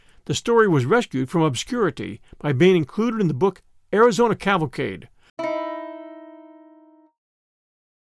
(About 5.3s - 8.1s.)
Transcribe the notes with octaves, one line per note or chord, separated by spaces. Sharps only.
D#4 E4